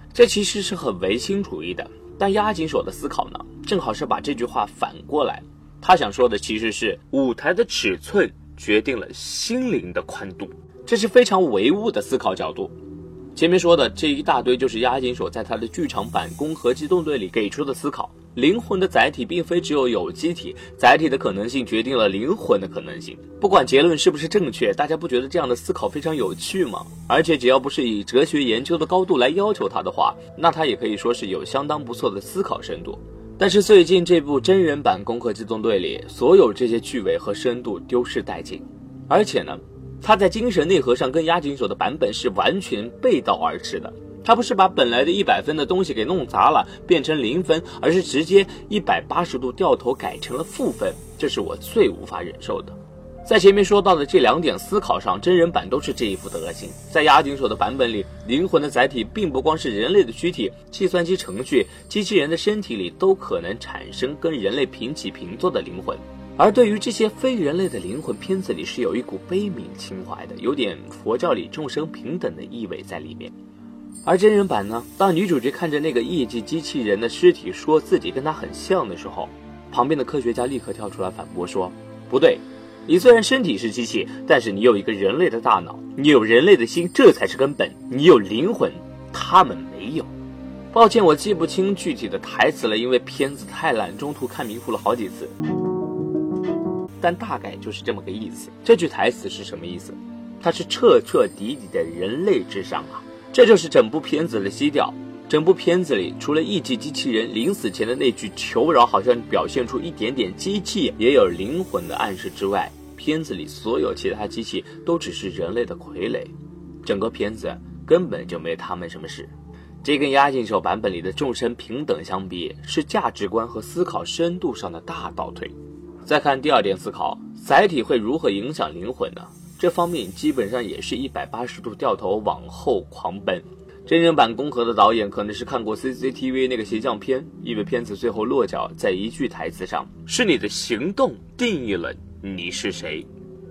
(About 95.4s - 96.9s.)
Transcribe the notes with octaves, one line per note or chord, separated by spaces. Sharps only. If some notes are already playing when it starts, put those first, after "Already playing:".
Already playing: D#3 A#3
F#3
F#3
D#4
D#3
D#4
F#3
E4
F#3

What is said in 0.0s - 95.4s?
这其实是很唯心主义的。但押井守的思考呢，正好是把这句话反过来。他想说的其实是舞台的尺寸决定了心灵的宽度，这是非常唯物的思考角度。前面说的这一大堆就是押井守在他的剧场版《攻壳机动队》里给出的思考。灵魂的载体并非只有有机体，载体的可能性决定了灵魂的可能性。不管结论是不是正确，大家不觉得这样的思考非常有趣吗？而且只要不是以哲学研究的高度来要求他的话，那他也可以说是有相当不错的思考深度。但是最近这部真人版《攻克机动队》里，所有这些趣味和深度丢失殆尽，而且呢，它在精神内核上跟押井守的版本是完全背道而驰的。他不是把本来的一百分的东西给弄砸了，变成零分，而是直接一百八十度掉头改成了负分，这是我最无法忍受的。在前面说到的这两点思考上，真人版都是这一副德行。在押井守的版本里，灵魂的载体并不光是人类的躯体，计算机程序、机器人的身体里都可能产生跟人类平起平坐的灵魂。而对于这些非人类的灵魂，片子里是有一股悲悯情怀的，有点佛教里众生平等的意味在里面。而真人版呢？当女主角看着那个艺伎机器人的尸体，说自己跟他很像的时候，旁边的科学家立刻跳出来反驳说：“不对，你虽然身体是机器，但是你有一个人类的大脑，你有人类的心，这才是根本。你有灵魂，他们没有。”抱歉，我记不清具体的台词了，因为片子太烂，中途看迷糊了好几次。